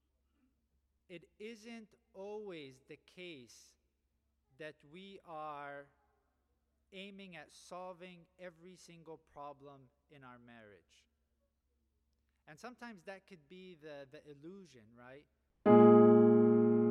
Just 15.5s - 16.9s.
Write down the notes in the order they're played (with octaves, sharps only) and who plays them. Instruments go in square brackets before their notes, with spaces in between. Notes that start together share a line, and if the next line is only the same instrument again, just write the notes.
[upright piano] A#2 G#3 G#4